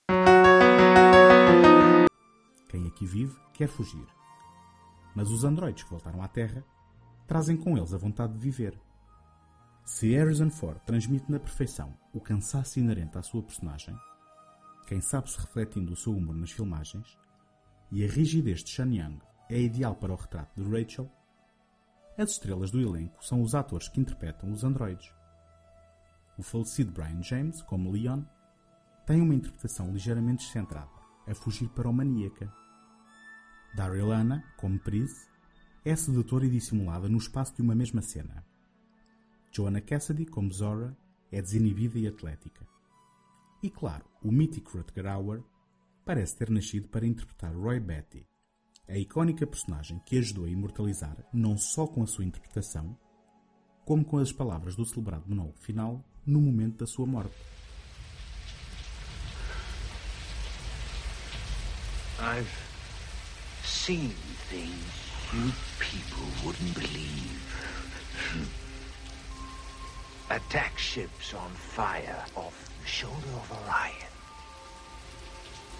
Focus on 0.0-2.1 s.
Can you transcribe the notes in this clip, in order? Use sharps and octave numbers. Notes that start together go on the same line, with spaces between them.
F#3
F#4
C#5
B3
F#3
F#4
C#5
B3
F3
D#4
F3